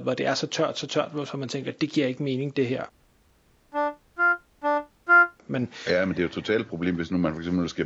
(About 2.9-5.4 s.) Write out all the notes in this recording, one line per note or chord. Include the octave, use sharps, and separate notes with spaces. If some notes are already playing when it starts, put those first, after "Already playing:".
D4
F4
D4
F4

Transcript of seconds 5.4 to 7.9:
Men, ja, men det er jo et totalt problem, hvis nu man for eksempel skal